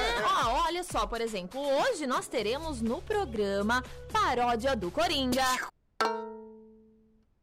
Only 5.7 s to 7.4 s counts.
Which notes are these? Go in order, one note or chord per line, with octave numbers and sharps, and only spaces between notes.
A3 A#4